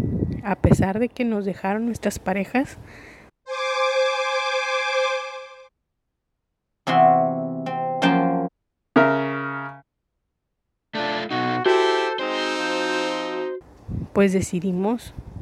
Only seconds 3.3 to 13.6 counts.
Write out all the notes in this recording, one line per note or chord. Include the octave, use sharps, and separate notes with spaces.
C5 G#5 D6
E2 C3 E4 F#4 C6
C4
F#2 F3 A#3 C5 G5 A5
C#3 A#4 E5
A3 D4 F4
B2 D#4 F#4
E4 F#4 G4 A4 C5
G#3 C4 D#4 C5
F3